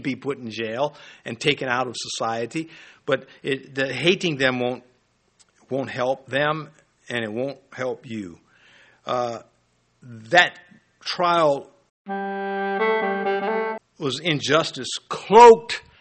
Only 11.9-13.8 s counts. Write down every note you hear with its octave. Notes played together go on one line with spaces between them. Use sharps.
G3
A3
G3
G3
G3
A3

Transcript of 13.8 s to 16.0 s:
was injustice cloaked